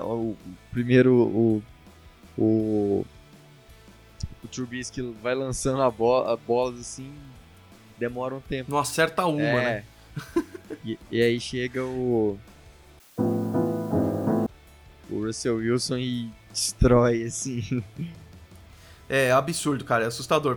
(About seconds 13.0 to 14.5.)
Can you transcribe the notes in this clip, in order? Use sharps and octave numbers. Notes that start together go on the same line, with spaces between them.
A1 A2 F3 B3
A2 E3 B3 F4
G#1 G#2 E3 G#3 C4
A2 E3 B3 F4 A4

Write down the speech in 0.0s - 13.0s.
O, primeiro o, o, o Trubisky vai lançando a bola, a bola assim, demora um tempo. Não acerta uma, é. né? e, e aí chega o,